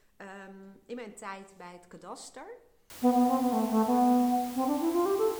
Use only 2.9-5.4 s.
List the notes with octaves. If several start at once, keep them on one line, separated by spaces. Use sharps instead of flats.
B3
B3
C4
B3
A3
A3
B3
C4
D4
E4
F4
G4
A4